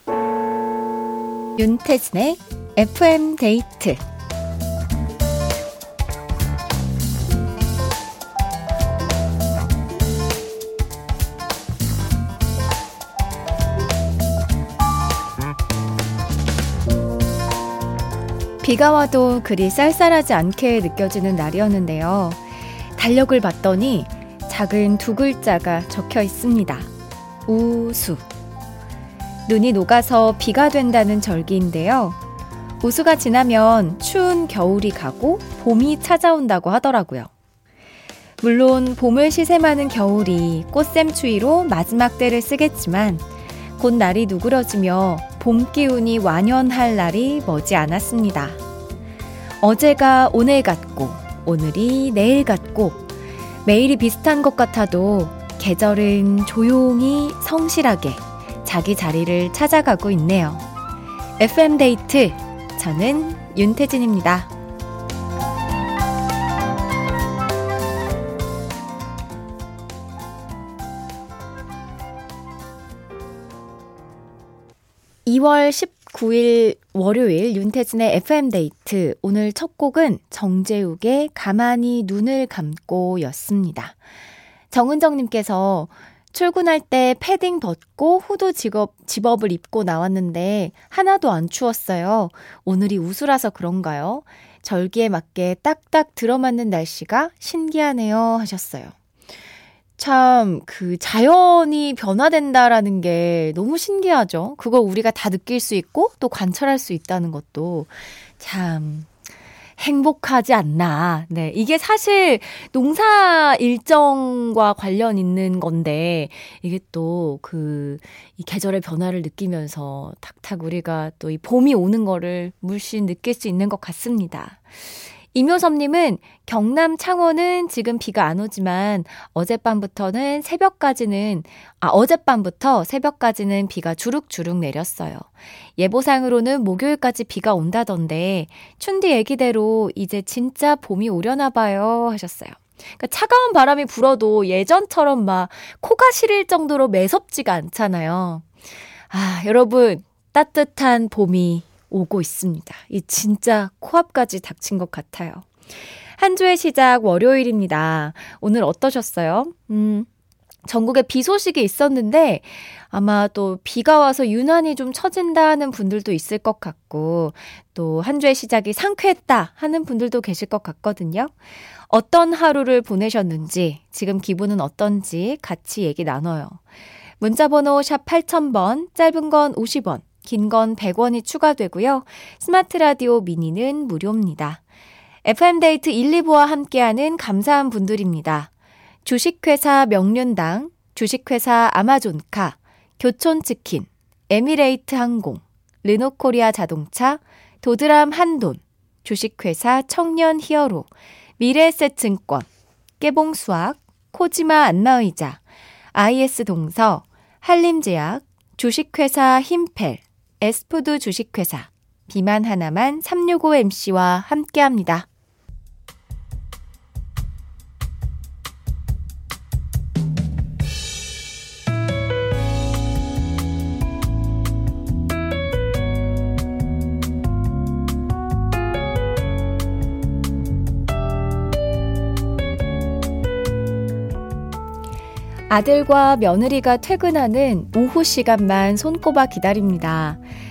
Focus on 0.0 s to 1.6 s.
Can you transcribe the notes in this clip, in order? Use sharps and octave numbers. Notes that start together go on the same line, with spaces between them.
A#2 A4 C#5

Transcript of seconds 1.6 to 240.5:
윤태진의 FM 데이트 비가 와도 그리 쌀쌀하지 않게 느껴지는 날이었는데요. 달력을 봤더니 작은 두 글자가 적혀 있습니다. 우수. 눈이 녹아서 비가 된다는 절기인데요. 우수가 지나면 추운 겨울이 가고 봄이 찾아온다고 하더라고요. 물론 봄을 시샘하는 겨울이 꽃샘추위로 마지막 때를 쓰겠지만 곧 날이 누그러지며 봄 기운이 완연할 날이 머지 않았습니다. 어제가 오늘 같고 오늘이 내일 같고 매일이 비슷한 것 같아도 계절은 조용히 성실하게 자기 자리를 찾아가고 있네요. FM데이트, 저는 윤태진입니다. 2월 19일 월요일 윤태진의 FM데이트. 오늘 첫 곡은 정재욱의 가만히 눈을 감고 였습니다. 정은정님께서 출근할 때 패딩 벗고 후드 직업, 집업을 입고 나왔는데 하나도 안 추웠어요. 오늘이 우수라서 그런가요? 절기에 맞게 딱딱 들어맞는 날씨가 신기하네요 하셨어요. 참, 그, 자연이 변화된다라는 게 너무 신기하죠? 그걸 우리가 다 느낄 수 있고 또 관찰할 수 있다는 것도 참, 행복하지 않나. 네. 이게 사실 농사 일정과 관련 있는 건데, 이게 또 그, 이 계절의 변화를 느끼면서 탁탁 우리가 또 이 봄이 오는 거를 물씬 느낄 수 있는 것 같습니다. 이묘섭님은 경남 창원은 지금 비가 안 오지만 어젯밤부터는 새벽까지는, 아, 어젯밤부터 새벽까지는 비가 주룩주룩 내렸어요. 예보상으로는 목요일까지 비가 온다던데, 춘디 얘기대로 이제 진짜 봄이 오려나 봐요. 하셨어요. 그러니까 차가운 바람이 불어도 예전처럼 막 코가 시릴 정도로 매섭지가 않잖아요. 아, 여러분, 따뜻한 봄이 오고 있습니다. 이 진짜 코앞까지 닥친 것 같아요. 한 주의 시작 월요일입니다. 오늘 어떠셨어요? 음, 전국에 비 소식이 있었는데 아마 또 비가 와서 유난히 좀 처진다는 분들도 있을 것 같고 또 한 주의 시작이 상쾌했다 하는 분들도 계실 것 같거든요. 어떤 하루를 보내셨는지 지금 기분은 어떤지 같이 얘기 나눠요. 문자번호 샵 8000번 짧은 건 50원 긴 건 100원이 추가되고요. 스마트 라디오 미니는 무료입니다. FM데이트 1, 2부와 함께하는 감사한 분들입니다. 주식회사 명륜당, 주식회사 아마존카, 교촌치킨, 에미레이트 항공, 르노코리아 자동차, 도드람 한돈, 주식회사 청년 히어로, 미래에셋증권, 깨봉수학, 코지마 안마의자, IS 동서, 한림제약, 주식회사 힘펠, 에스푸드 주식회사 비만 하나만 365MC와 함께합니다. 아들과 며느리가 퇴근하는 오후 시간만 손꼽아 기다립니다.